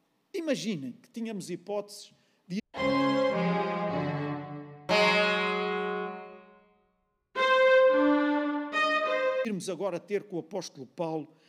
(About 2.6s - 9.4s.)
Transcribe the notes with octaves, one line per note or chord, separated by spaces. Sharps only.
C#2 C#4 C5 C6
F3 G3 G#3 G#4
D3 F#4
F#3 G#3
C5
D4
D#5
C5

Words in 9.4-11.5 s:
irmos agora ter com o apóstolo Paulo,